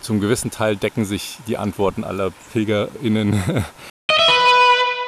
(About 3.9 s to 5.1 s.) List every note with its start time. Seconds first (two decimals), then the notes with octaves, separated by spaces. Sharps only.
4.10 D#5
4.19 E5
4.28 B4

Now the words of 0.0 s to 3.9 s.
zum gewissen Teil decken sich die Antworten aller PilgerInnen